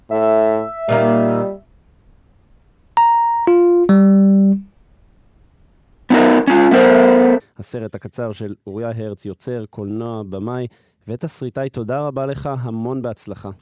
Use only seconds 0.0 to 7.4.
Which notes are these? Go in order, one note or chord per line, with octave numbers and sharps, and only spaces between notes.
A2 E5
A#2 D#3 G3 A#3
A#5
F4
G3
B3 D#4 F#4 A#4
C#4 F4
A3 B3 A#4 C5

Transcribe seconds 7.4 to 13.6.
הסרט הקצר של אוריה הרץ, יוצר, קולנוע, במאי. ותסריטאי, תודה רבה לך, המון בהצלחה.